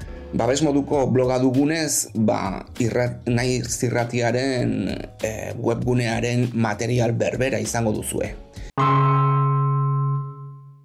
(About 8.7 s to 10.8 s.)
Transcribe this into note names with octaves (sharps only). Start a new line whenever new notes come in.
C#3 C6 E6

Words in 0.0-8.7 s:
babes moduko bloga dugunez, ba, irrat, nahi zirratiaren e, webgunearen material berbera izango duzue.